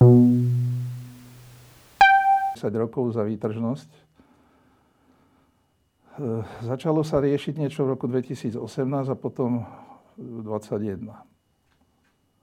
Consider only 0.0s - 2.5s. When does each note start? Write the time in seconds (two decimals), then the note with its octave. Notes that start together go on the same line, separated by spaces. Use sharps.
0.01 B2
2.01 G5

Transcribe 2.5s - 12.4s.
10 rokov za výtržnosť. E, začalo sa riešiť niečo v roku 2018 a potom 2021.